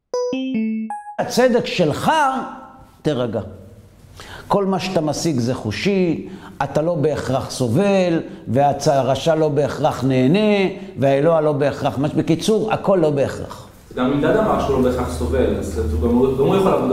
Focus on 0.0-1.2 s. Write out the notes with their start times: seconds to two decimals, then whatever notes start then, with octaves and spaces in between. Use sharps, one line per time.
0.14 B4
0.33 C4
0.54 A3
0.90 G#5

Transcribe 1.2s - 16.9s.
הצדק שלך, תירגע. כל מה שאתה משיג זה חושי, אתה לא בהכרח סובל, והרשע לא בהכרח נהנה, והאלוה לא בהכרח... מש- בקיצור, הכל לא בהכרח. גם אלדד אמר שהוא לא בהכרח סובל, אז הוא גם הוא יכול לעבוד